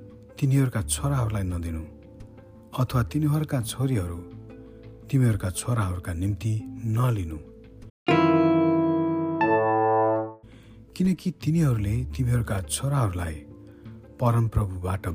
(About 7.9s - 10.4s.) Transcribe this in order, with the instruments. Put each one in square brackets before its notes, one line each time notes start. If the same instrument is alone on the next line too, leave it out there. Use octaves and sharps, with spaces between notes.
[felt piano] F#2 D#3 E3 [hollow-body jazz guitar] E4 F4
[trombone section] A2 [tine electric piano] A5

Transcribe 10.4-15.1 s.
किनकि तिनीहरूले तिमीहरूका छोराहरूलाई परमप्रभुबाट